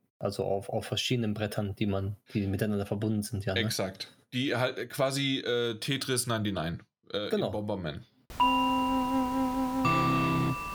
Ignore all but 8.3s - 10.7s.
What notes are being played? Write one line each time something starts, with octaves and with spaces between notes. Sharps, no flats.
C4 B5 F7
C3 E3 D6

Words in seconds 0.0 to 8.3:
also auf, auf verschiedenen Brettern, die man, die miteinander verbunden sind, ja. Ne? Exakt. Die halt quasi äh, Tetris 99 äh, genau. Bomberman.